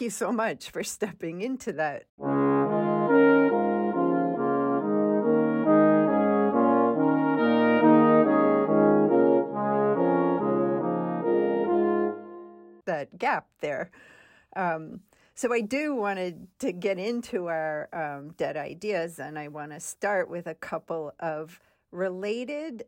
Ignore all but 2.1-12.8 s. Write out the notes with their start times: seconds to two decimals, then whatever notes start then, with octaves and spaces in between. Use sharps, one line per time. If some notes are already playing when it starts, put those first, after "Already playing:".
2.20 C#2 C#3 G#3
2.63 D#3 G#3 F4
3.06 D#3 C#4 A#4
3.50 G#2 G#3 F4 A#4
3.92 D#2 C#3 F3 C#4 F4
4.35 C#2 C#3 A#3 F4
4.78 D#3 G#3 D#4
5.21 D#3 A#3 C#4 A#4
5.64 D#3 G#3 D#4 G#4
6.07 G#2 G#3 C#4 G#4
6.50 A#2 A#3 C#4 F4
6.93 D#3 C#4 A#4
7.36 A#2 A#3 D#4 A#4
7.79 D#3 A#3 D#4 G#4
8.22 D#2 D#3 G#3 C#4 G#4
8.65 D#3 G#3 C#4 F4
9.08 C#3 A#3 C#4 F4 A#4
9.51 C#2 C#3 G#3
9.94 F2 F3 C#4 A#4
10.37 D#2 C#3 G#3 F4
10.80 C#3 F3 A#3 D#4
11.23 F2 C#3 G#3 F4 A#4
11.66 G#2 G#3 F4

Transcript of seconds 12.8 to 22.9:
that gap there. Um, so I do wanted to get into our um, dead ideas, and I want to start with a couple of related